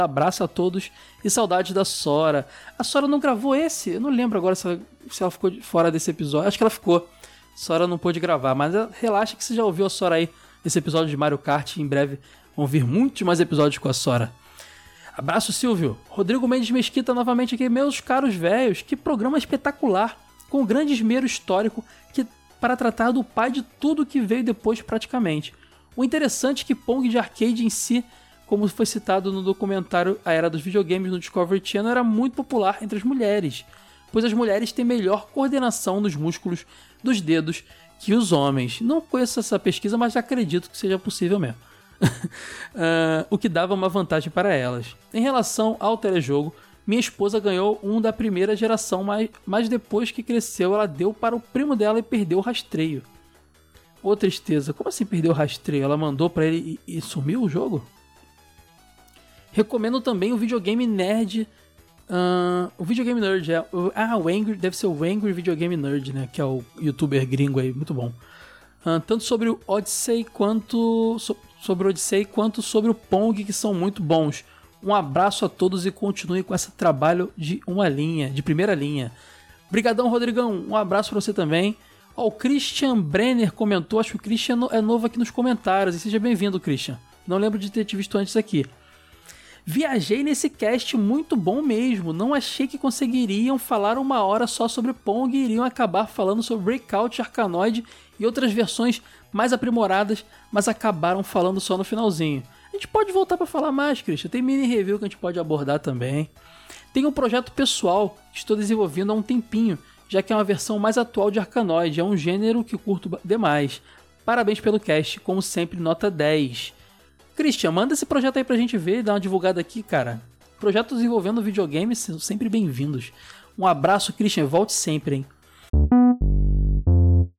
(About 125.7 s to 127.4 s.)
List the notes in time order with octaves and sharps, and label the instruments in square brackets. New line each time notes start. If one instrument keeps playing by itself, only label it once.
[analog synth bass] D2
B3
G1
F2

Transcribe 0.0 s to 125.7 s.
Abraço a todos e saudades da Sora. A Sora não gravou esse? Eu não lembro agora se ela, se ela ficou fora desse episódio. Acho que ela ficou. Sora não pôde gravar, mas eh, relaxa que você já ouviu a Sora aí nesse episódio de Mario Kart. Em breve vão vir muitos mais episódios com a Sora. Abraço, Silvio. Rodrigo Mendes Mesquita novamente aqui. Meus caros velhos, que programa espetacular, com grande esmero histórico que para tratar do pai de tudo que veio depois praticamente. O interessante é que Pong de arcade em si, como foi citado no documentário A Era dos Videogames no Discovery Channel, era muito popular entre as mulheres, pois as mulheres têm melhor coordenação nos músculos dos dedos que os homens. Não conheço essa pesquisa, mas acredito que seja possível mesmo. uh, o que dava uma vantagem para elas. Em relação ao telejogo, minha esposa ganhou um da primeira geração, mas, mas depois que cresceu, ela deu para o primo dela e perdeu o rastreio. Ô tristeza, como assim perdeu o rastreio? Ela mandou para ele e, e, sumiu o jogo? Recomendo também o videogame nerd. Uh, o videogame nerd é. Ah, o Angry, deve ser o Angry Videogame Nerd, né? Que é o youtuber gringo aí, muito bom. Uh, tanto sobre o Odyssey quanto. So, sobre o Odyssey quanto sobre o Pong, que são muito bons. Um abraço a todos e continue com esse trabalho de uma linha, de primeira linha. Brigadão, Rodrigão. Um abraço para você também. Ó, o Christian Brenner comentou, acho que o Christian é novo aqui nos comentários. E seja bem-vindo, Christian. Não lembro de ter te visto antes aqui. Viajei nesse cast muito bom mesmo. Não achei que conseguiriam falar uma hora só sobre Pong e iriam acabar falando sobre Breakout, Arkanoid e outras versões mais aprimoradas, mas acabaram falando só no finalzinho. A gente pode voltar para falar mais, Christian. Tem mini review que a gente pode abordar também. Tem um projeto pessoal que estou desenvolvendo há um tempinho já que é uma versão mais atual de Arkanoid, é um gênero que curto demais. Parabéns pelo cast, como sempre, nota 10. Christian, manda esse projeto aí pra gente ver e dar uma divulgada aqui, cara. Projetos envolvendo videogames são sempre bem-vindos. Um abraço, Christian, volte sempre, hein?